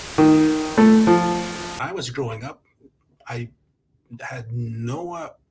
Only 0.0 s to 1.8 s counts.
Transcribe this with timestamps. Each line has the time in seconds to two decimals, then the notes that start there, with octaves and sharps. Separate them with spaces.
0.18 D#3
0.78 A3
1.07 F3